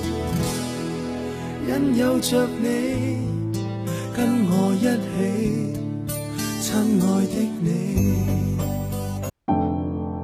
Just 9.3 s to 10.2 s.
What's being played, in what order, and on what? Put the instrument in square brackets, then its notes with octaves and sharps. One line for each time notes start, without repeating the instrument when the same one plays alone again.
[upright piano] F1 F2 D3 A3 G5